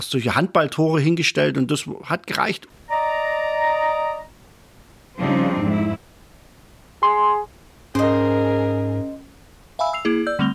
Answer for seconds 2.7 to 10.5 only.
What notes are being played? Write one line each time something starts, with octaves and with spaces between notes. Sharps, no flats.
D5 D#5 A#5
C#3 F3 G3 C4 D4 D#4
F2 G#2 E4
G#4 C6
G#2 C#4 G#4 A#4 C5 D#5
E5 F5 G#5 B5 E6
E6 C7 F7
A#3 E4 G#4
D5 E6 G6
D3 G3 A3 C4 F7 G7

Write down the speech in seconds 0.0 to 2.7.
solche Handballtore hingestellt und das hat gereicht.